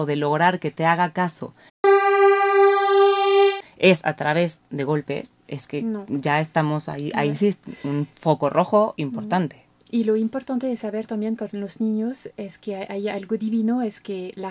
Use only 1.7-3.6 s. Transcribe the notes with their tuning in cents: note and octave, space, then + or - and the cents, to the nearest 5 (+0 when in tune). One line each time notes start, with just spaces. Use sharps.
G4 +20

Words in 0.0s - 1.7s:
de lograr que te haga caso